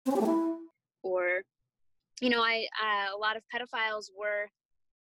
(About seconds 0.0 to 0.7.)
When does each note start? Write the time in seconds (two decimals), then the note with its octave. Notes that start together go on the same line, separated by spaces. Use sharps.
0.06 C4
0.11 C#4
0.16 G4
0.21 A3
0.26 E4